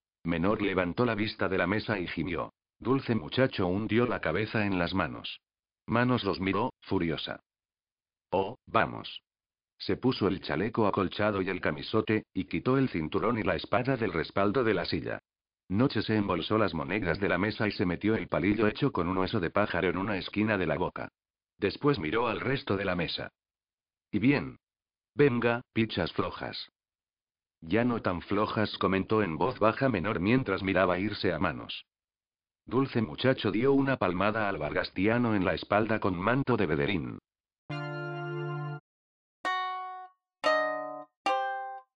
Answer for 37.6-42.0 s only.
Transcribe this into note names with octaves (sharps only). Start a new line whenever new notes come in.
D3 F4 F6
F#4
D3 D#5
G4 C5